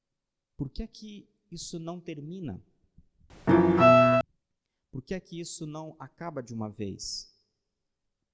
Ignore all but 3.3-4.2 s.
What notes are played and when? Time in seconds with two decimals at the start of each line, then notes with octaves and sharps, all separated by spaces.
3.47 F#2 E3 F3
3.78 B2 E5